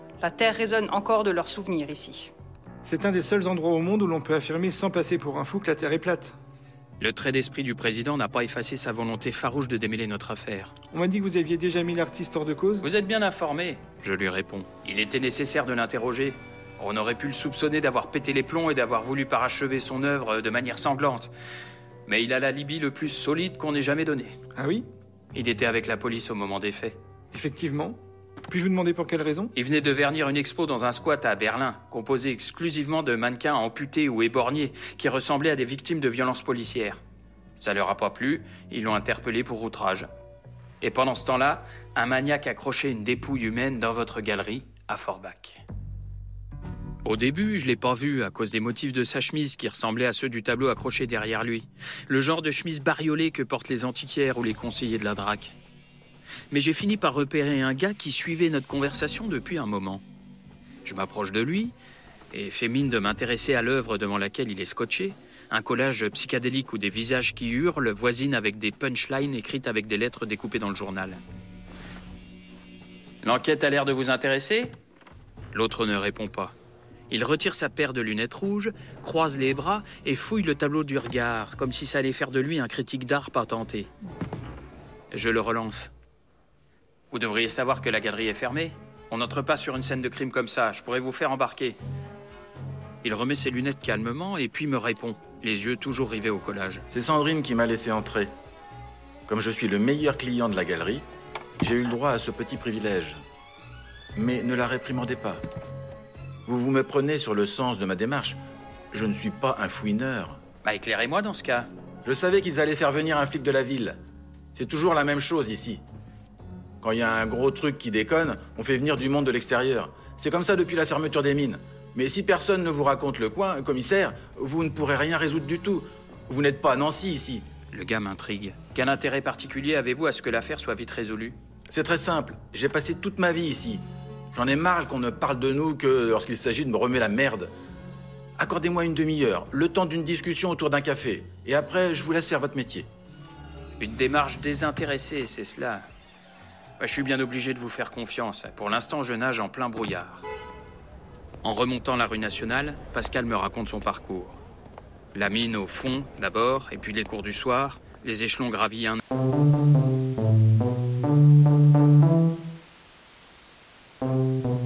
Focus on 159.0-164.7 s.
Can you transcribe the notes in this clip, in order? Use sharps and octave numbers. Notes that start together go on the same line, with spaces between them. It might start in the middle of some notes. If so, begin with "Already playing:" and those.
C3
D3
D3
C3
A2
B2
D3
D3
D3
E3
C3
B2